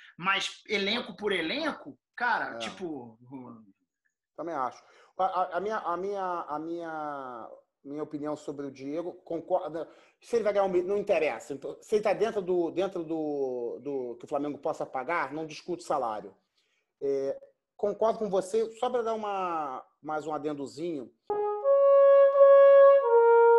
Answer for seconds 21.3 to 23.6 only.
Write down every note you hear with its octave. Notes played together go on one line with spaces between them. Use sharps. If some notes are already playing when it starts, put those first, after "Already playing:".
Already playing: G#4
C#5
C#5
A#4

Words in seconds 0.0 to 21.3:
Mas elenco por elenco, cara, é. tipo. Também acho. A, a, minha, a, minha, a minha, minha opinião sobre o Diego, concorda. Se ele vai ganhar um não interessa. Então, se ele está dentro, do, dentro do, do que o Flamengo possa pagar, não discute salário. É, concordo com você, só para dar uma, mais um adendozinho,